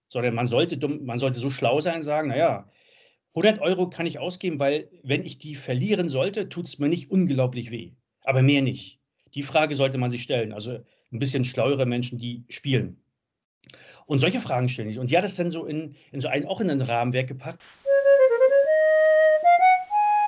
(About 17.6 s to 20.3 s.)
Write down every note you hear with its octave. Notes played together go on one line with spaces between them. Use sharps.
C#5
C#5
C5
A#4
C5
C#5
D#5
F5
F#5
G#5